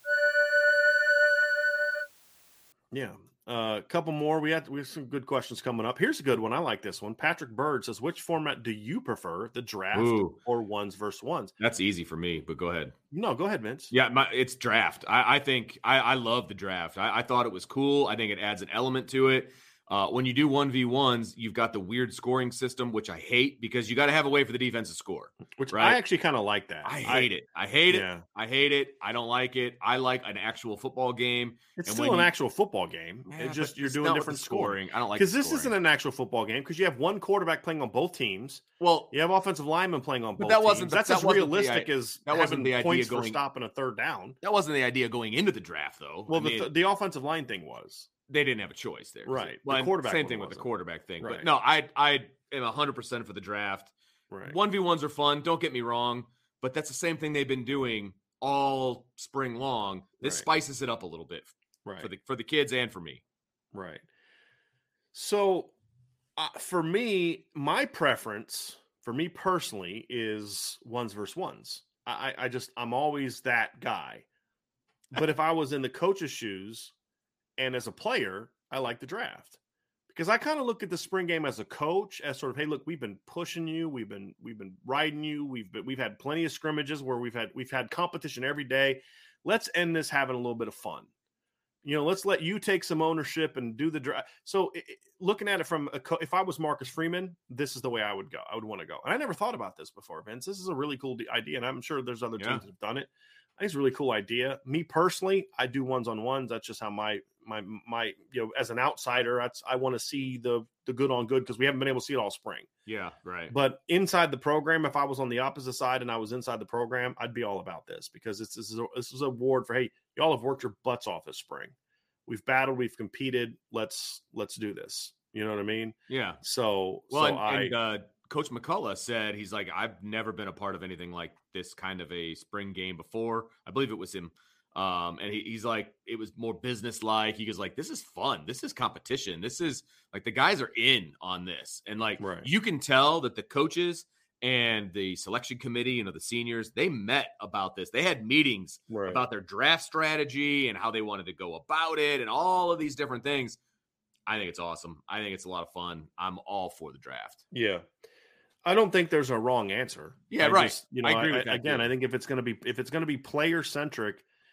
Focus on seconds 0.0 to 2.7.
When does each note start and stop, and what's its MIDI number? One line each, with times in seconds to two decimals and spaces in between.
0.05 2.00 74
0.05 2.00 90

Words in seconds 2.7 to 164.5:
Yeah. Uh, a uh, couple more. We have we have some good questions coming up. Here's a good one. I like this one. Patrick Bird says, "Which format do you prefer, the draft Ooh. or ones versus ones?" That's easy for me, but go ahead. No, go ahead, Vince. Yeah, my, it's draft. I, I think I, I, love the draft. I, I thought it was cool. I think it adds an element to it. Uh, when you do 1v1s, you've got the weird scoring system, which I hate because you got to have a way for the defense to score. Which right? I actually kind of like that. I hate I, it. I hate yeah. it. I hate it. I don't like it. I like an actual football game. It's and still an you, actual football game. Yeah, it's just you're doing different scoring. I don't like it. because this isn't an actual football game because you have one quarterback playing on both teams. Well, you have offensive linemen playing on both. that wasn't the, that's that as realistic the, as that wasn't the idea going, for stopping a third down. That wasn't the idea going into the draft, though. Well, I mean, the, the offensive line thing was they didn't have a choice there. Right. Well, the quarterback same thing with the quarterback thing. Right. But no, I I am 100% for the draft. Right. 1v1s are fun, don't get me wrong, but that's the same thing they've been doing all spring long. This right. spices it up a little bit right. for the for the kids and for me. Right. So uh, for me, my preference for me personally is ones versus ones. I, I just I'm always that guy. But if I was in the coach's shoes, and as a player, I like the draft because I kind of look at the spring game as a coach as sort of, hey, look, we've been pushing you, we've been we've been riding you, we've been we've had plenty of scrimmages where we've had we've had competition every day. Let's end this having a little bit of fun. You know, let's let you take some ownership and do the draft. So, it, looking at it from a co- if I was Marcus Freeman, this is the way I would go. I would want to go. And I never thought about this before, Vince. This is a really cool idea, and I'm sure there's other teams that have done it. I think it's a really cool idea. Me personally, I do ones on ones. That's just how my my my you know as an outsider, that's I want to see the the good on good because we haven't been able to see it all spring. Yeah, right. But inside the program, if I was on the opposite side and I was inside the program, I'd be all about this because it's this is a, this is a award for hey, y'all have worked your butts off this spring. We've battled, we've competed. Let's let's do this. You know what I mean? yeah. So Well, so and, I and, uh, Coach McCullough said he's like, I've never been a part of anything like this kind of a spring game before. I believe it was him. Um, and he, he's like, it was more business like. He goes like, this is fun. This is competition. This is like the guys are in on this, and like Right. you can tell that the coaches and the selection committee, you know, the seniors, they met about this. They had meetings right. about their draft strategy and how they wanted to go about it and all of these different things. I think it's awesome. I think it's a lot of fun. I'm all for the draft. Yeah. I don't think there's a wrong answer. Yeah, I right. just- you know, I agree with that, again, too. I think if it's going to be if it's going to be player centric,